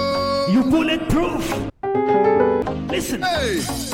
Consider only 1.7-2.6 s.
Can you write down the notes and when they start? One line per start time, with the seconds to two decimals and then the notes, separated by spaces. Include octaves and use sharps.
1.83 G4
1.94 C3 G#4
2.09 G#4
2.14 G3
2.24 A4
2.35 E2 B4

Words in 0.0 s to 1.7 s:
You bulletproof.